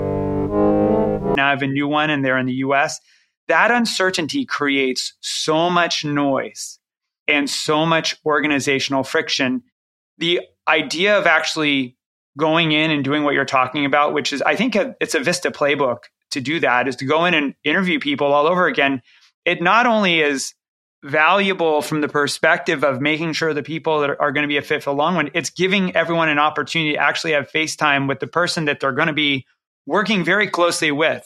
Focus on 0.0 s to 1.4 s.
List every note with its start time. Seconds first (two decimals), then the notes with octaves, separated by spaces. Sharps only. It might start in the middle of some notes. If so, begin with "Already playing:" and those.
Already playing: G2 D3
0.36 G3
0.44 G#2 D#3 G#3
0.80 A3
1.16 C#3 E3 G3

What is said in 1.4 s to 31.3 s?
Now I have a new one and they're in the US. That uncertainty creates so much noise and so much organizational friction. The idea of actually going in and doing what you're talking about, which is, I think a, it's a Vista playbook to do that, is to go in and interview people all over again. It not only is valuable from the perspective of making sure the people that are going to be a fit for the long run, it's giving everyone an opportunity to actually have FaceTime with the person that they're going to be working very closely with.